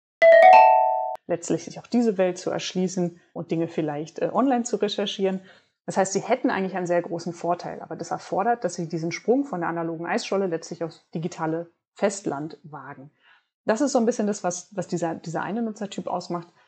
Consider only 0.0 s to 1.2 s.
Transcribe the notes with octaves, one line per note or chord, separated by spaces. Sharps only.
E5
D#5
F#5
A5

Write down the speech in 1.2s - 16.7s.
letztlich sich auch diese Welt zu erschließen und Dinge vielleicht äh, online zu recherchieren. Das heißt, sie hätten eigentlich einen sehr großen Vorteil, aber das erfordert, dass sie diesen Sprung von der analogen Eisscholle letztlich aufs digitale Festland wagen. Das ist so ein bisschen das, was, was dieser, dieser eine Nutzertyp ausmacht.